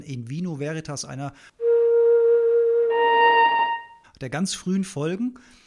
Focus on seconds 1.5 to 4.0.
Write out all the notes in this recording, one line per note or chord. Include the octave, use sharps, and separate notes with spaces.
A#4
A#5